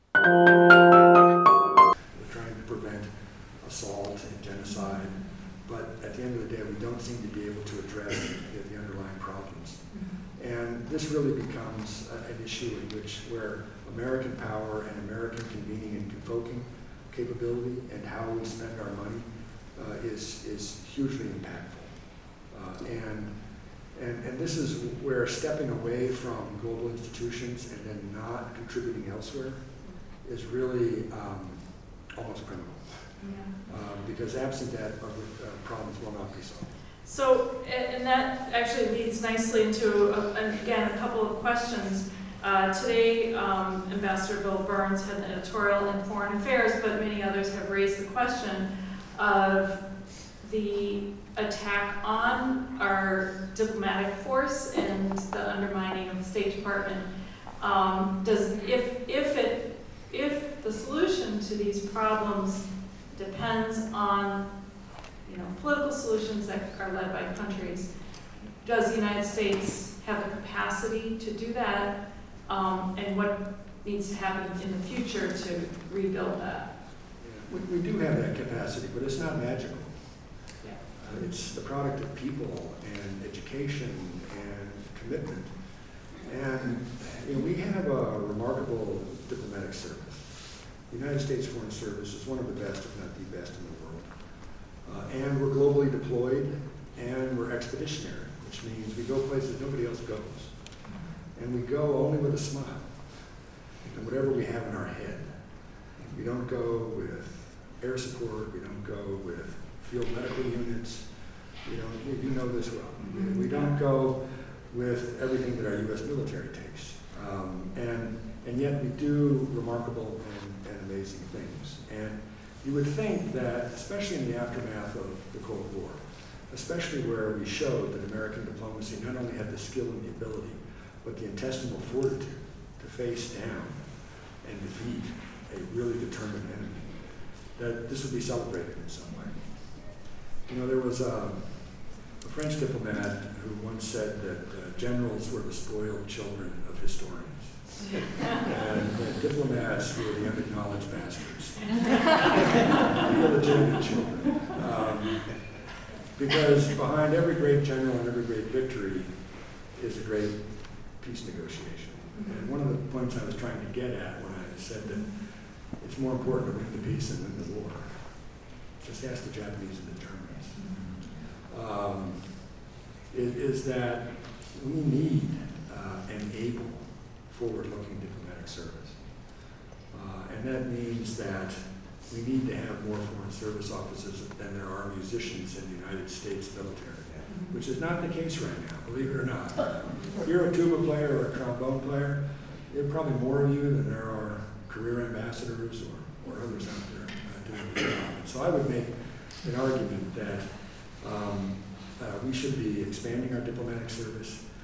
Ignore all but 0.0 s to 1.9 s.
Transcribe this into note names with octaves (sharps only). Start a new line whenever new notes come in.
F#6
F3 G6
G6
F6
E6
D#6
C#6
C6